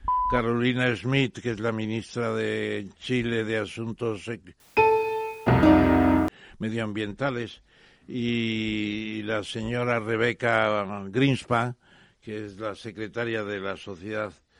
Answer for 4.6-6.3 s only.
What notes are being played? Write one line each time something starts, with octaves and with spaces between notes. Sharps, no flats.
A4 A5 D#7
C2 F2
D#4 D5